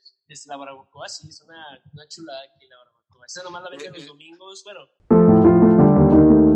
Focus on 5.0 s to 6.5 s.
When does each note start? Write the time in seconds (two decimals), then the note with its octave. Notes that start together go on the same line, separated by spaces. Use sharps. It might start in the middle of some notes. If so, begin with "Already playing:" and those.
5.10 F3 A3 A4
5.28 A2
5.44 A2 F3 F4
5.62 A3
5.78 D3 G3 G4
5.96 D#2
6.12 D#2 D#3 D#4
6.30 A3